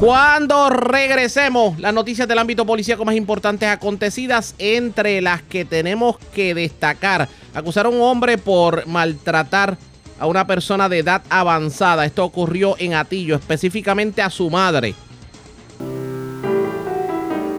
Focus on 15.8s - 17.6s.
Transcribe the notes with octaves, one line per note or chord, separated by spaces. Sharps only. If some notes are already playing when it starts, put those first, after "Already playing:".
Already playing: C3 E3 G3
A2 E3 G3 G4
G4
F#4
E4
A2 G3 D#4